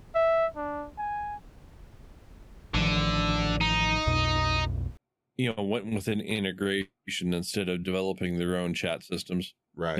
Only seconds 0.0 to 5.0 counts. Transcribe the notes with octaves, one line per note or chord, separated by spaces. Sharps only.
E5
D4
G#5
A1 D3 D#3 F3
D#4
B1 F2 B2